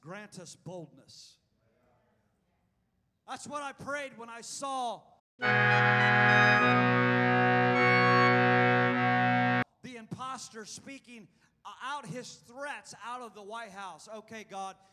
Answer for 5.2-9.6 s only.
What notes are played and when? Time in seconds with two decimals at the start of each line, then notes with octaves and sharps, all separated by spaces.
5.41 B2 G#3 F#5
5.70 G#5
5.99 B5
6.28 D#6
6.58 B2 F#3
7.74 B2 F#3 C#6
8.91 B2 F#3